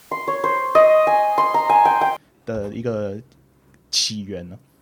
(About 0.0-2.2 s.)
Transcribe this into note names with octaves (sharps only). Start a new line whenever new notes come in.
C6
C#5
C5
D#5
G#5
C6
A#5
G#5
G5
G5